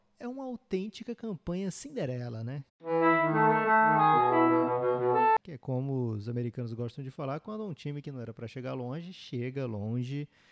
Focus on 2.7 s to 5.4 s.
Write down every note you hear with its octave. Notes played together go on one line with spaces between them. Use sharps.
E3
E4
D#3
A3
A3
A3
D#3
G#4
B2
E4
B2
B2
B2
B2
A4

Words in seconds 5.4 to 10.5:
Que é como os americanos gostam de falar, quando um time que não era para chegar longe, chega longe,